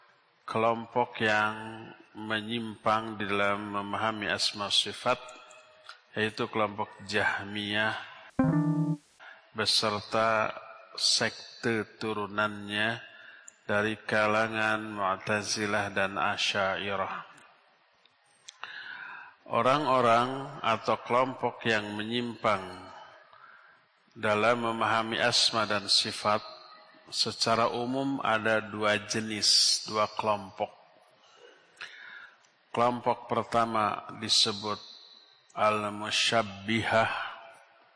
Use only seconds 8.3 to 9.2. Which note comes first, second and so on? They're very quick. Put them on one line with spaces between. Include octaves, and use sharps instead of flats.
C4 D#3 E3 D4